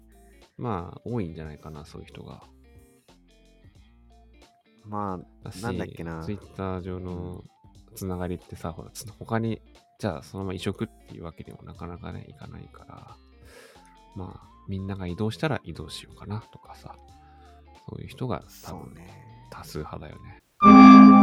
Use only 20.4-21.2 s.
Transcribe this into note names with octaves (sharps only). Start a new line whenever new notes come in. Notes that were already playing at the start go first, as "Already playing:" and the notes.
G#3 C4 D6